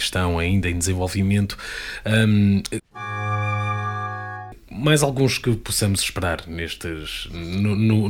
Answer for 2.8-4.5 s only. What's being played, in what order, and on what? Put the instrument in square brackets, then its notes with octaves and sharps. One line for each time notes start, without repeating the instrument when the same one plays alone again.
[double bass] G#2 [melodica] F#4 G#5 [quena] D6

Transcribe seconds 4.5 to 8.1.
mais alguns que possamos esperar nestes, no, no,